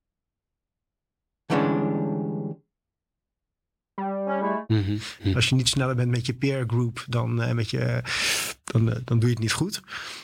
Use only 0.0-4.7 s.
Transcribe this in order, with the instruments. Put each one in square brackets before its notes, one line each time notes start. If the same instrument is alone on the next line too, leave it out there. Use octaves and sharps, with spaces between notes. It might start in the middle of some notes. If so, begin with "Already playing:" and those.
[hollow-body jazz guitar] D3 E3 G3 G#3 C#4 D4
[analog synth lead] G3
[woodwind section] C#4
G#3 A3 E4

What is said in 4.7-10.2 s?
Mhm, mhm. Als je niet sneller bent met je peer group, dan, uh, met je, dan, uh, dan doe je het niet goed.